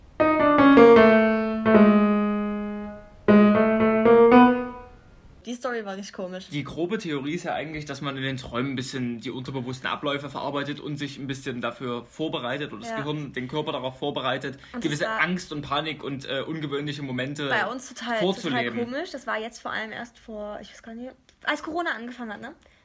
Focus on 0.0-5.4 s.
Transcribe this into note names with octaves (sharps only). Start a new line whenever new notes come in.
D#4
D4
C#4
A#3
A3
A3
G#3
G#3
A3
A3
A#3
B3